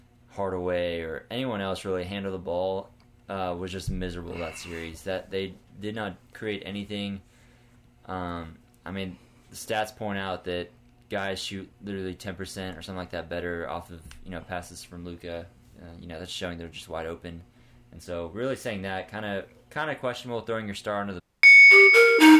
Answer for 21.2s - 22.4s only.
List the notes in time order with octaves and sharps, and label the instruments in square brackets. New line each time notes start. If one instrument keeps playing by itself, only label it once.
[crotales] C#7
[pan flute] G4
A#4
D#4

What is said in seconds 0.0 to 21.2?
Hardaway, or anyone else really handle the ball uh, was just miserable that series. That they did not create anything. Um, I mean, the stats point out that guys shoot literally ten percent or something like that better off of you know passes from Luka. Uh, you know that's showing they're just wide open, and so really saying that kind of kind of questionable throwing your star under the